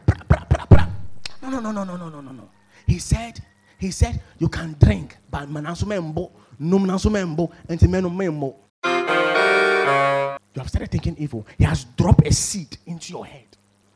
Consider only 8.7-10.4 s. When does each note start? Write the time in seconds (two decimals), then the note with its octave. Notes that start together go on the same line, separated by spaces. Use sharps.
8.84 C3 F3 C4 F4
9.08 D#3 F3
9.34 G3 A3 D#4 F#4 A#4
9.85 C#3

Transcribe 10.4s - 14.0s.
You have started thinking evil. He has dropped a seed into your head.